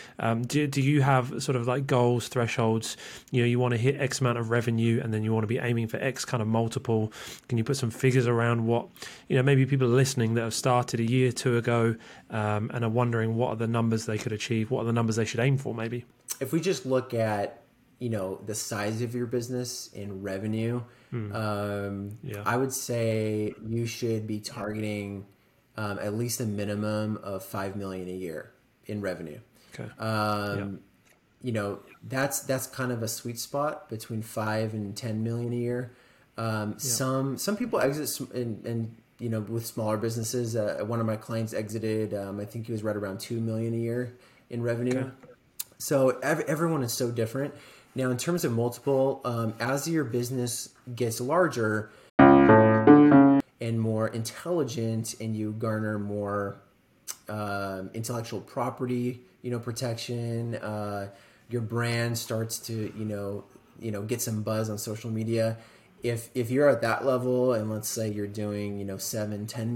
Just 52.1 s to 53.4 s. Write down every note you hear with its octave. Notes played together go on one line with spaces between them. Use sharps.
C#2
A2
D3
C#3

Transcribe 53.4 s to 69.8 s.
and more intelligent, and you garner more um, intellectual property, you know, protection, uh, your brand starts to, you know, you know, get some buzz on social media. If if you're at that level, and let's say you're doing, you know, seven, ten